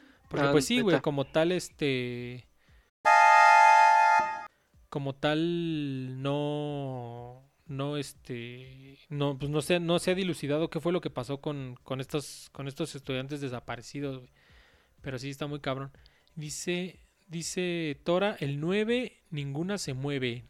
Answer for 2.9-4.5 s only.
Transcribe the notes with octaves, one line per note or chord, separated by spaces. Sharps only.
D#5 F5 G#5 A5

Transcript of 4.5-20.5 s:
Como tal, no... No, este... No, pues no se, no se ha dilucidado qué fue lo que pasó con, con estos, con estos estudiantes desaparecidos, güey. Pero sí está muy cabrón. Dice... Dice Tora, el 9, ninguna se mueve.